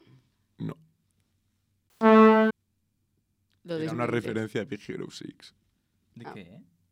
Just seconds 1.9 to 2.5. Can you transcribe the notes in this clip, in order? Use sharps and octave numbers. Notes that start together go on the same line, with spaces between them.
A3